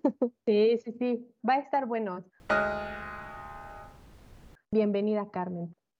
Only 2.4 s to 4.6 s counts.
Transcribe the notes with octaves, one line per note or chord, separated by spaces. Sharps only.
D2 G#3 D#5 F6 F#6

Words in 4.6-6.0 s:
Bienvenida, Carmen.